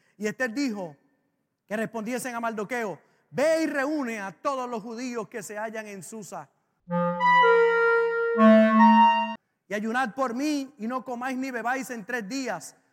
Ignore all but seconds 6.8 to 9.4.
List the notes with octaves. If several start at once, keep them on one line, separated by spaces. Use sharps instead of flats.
F3
B5
A#4
A3
A#5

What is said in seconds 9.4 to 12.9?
y ayunad por mí y no comáis ni bebáis en tres días